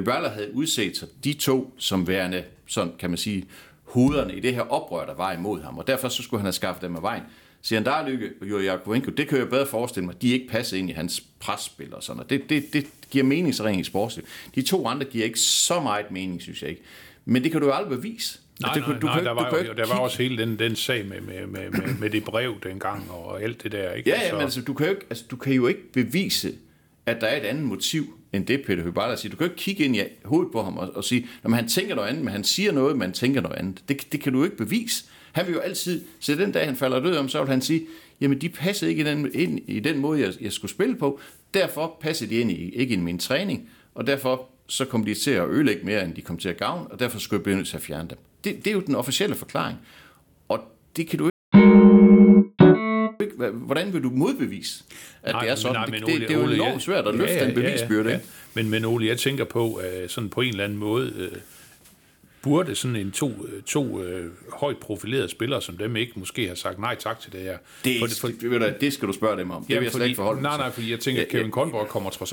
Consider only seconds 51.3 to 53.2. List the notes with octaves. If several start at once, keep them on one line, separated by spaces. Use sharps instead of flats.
G3 G#3 D#4 F#4 A4 A#4
E3 F#3 D4 F#4
A3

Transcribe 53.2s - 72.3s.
ikke, hvordan vil du modbevise, at det er sådan? nej, det, men det, Ole- det, er jo Ole, enormt svært at løfte ja, ja, en bevisbyrde. Ja, ja. Men, men Ole, jeg tænker på, at sådan på en eller anden måde, øh, burde sådan en to, øh, to øh, højt profilerede spillere som dem ikke måske have sagt nej tak til det her. Det, For- for, det, ved du, det skal du spørge dem om. Det vil jeg slet ikke forholde mig Nej, nej, fordi jeg tænker, at Ja, ja. Kevin Conboy kommer trods